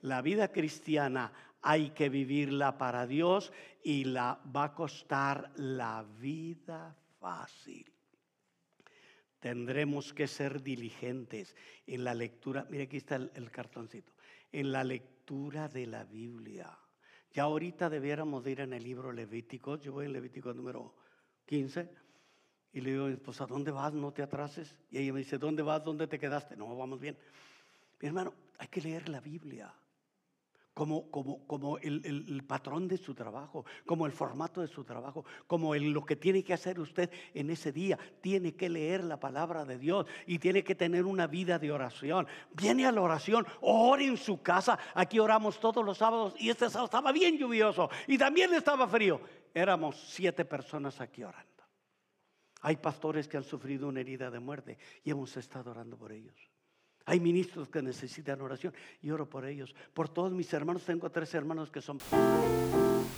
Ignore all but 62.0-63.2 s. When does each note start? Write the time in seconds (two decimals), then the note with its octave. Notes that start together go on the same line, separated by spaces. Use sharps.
62.12 C3 F3 A3 E4 G4
62.32 A#4
62.42 C2 F4 A4
62.72 C3 F3 A3 E4 G4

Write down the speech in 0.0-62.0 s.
la vida cristiana hay que vivirla para Dios y la va a costar la vida fácil. Tendremos que ser diligentes en la lectura. Mire, aquí está el, el cartoncito. En la lectura de la Biblia. Ya ahorita debiéramos ir en el libro Levítico. Yo voy en Levítico número 15 y le digo a mi esposa, ¿dónde vas? No te atrases. Y ella me dice, ¿dónde vas? ¿Dónde te quedaste? No, vamos bien. Mi hermano, hay que leer la Biblia como, como, como el, patrón de su trabajo, como el formato de su trabajo, como lo que tiene que hacer usted en ese día. Tiene que leer la palabra de Dios y tiene que tener una vida de oración. Viene a la oración, ore en su casa. Aquí oramos todos los sábados y este sábado estaba bien lluvioso y también estaba frío. Éramos siete personas aquí orando. Hay pastores que han sufrido una herida de muerte y hemos estado orando por ellos. Hay ministros que necesitan oración y oro por ellos. Por todos mis hermanos, tengo tres hermanos que son